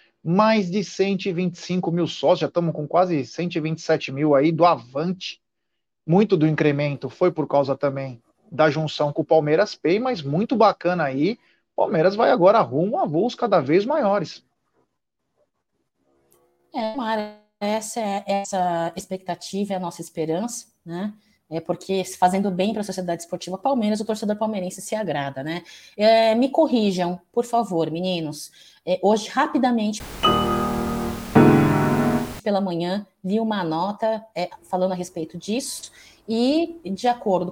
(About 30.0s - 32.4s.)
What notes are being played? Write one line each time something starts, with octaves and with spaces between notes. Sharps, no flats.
D#1 A#2 D#6 F#7
D#2 G#2 B2 D3 E3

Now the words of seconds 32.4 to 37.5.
pela manhã, vi uma nota é, falando a respeito disso, e de acordo